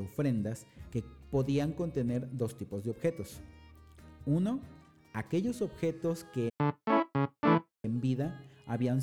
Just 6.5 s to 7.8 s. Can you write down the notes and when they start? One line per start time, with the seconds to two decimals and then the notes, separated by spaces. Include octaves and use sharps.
6.60 D3
6.87 A3 C#4 E4
7.15 C#3
7.43 E3 A3 D4